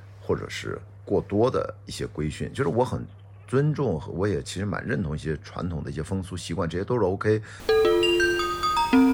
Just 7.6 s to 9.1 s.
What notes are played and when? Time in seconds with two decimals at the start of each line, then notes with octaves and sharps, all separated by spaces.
7.69 A4
7.85 F4
8.03 F7
8.20 G6
8.39 D#6
8.63 D#6
8.77 A#5
8.93 C4